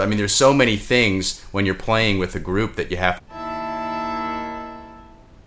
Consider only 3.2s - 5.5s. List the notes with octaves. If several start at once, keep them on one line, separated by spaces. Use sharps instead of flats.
D#2 D#3 E4 E5 A5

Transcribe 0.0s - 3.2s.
I mean, there's so many things when you're playing with a group that you have